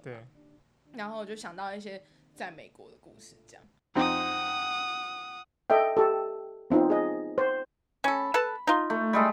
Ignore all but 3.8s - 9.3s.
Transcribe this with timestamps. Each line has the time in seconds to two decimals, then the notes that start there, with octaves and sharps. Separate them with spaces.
3.96 F2 C4 D#4 F#5 D#6
5.70 A4 D#5 E5 G5
5.97 G4 A4
6.70 B3 C4 D#4 F4
6.90 G#4 D#5
7.38 C5
8.04 C#4 A4 B5
8.34 A4 B4 A5
8.67 D#4 F4
8.90 A3
9.13 G3 G#3 A4